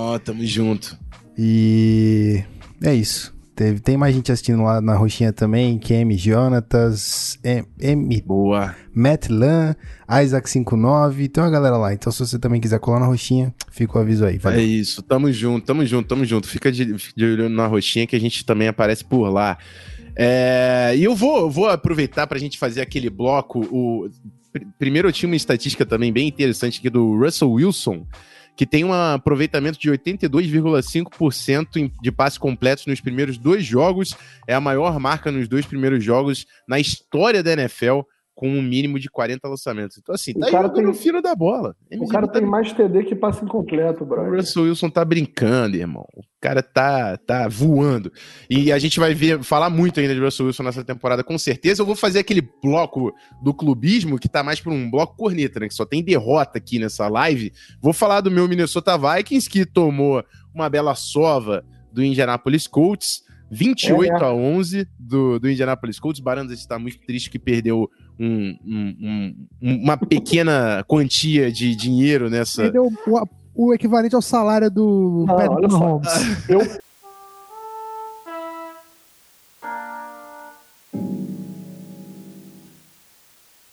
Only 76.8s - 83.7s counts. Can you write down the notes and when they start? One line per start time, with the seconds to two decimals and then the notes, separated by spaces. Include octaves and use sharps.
77.03 G4
77.50 A4
78.27 E4 E5
79.62 A#3 D4
80.93 A2 D#3 F#3 G3 B3 C#4